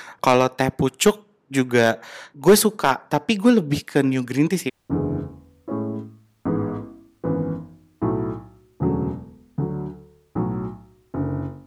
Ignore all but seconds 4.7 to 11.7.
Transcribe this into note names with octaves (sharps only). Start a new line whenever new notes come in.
F#1 E2 D3 G#3
A2 G#3 C#4 E4
A1 G#2 G#3 B3
G#1 F#2 E3 B3
B1 A2 F#3 A3 E4
E1 D2 C#3 F#3 A3
D2 D3 F#3
B1 A2 F#3
F#1 F#2 D3